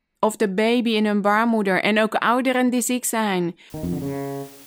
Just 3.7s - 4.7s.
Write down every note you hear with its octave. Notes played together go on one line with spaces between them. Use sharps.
D#3
F2
D3
C#3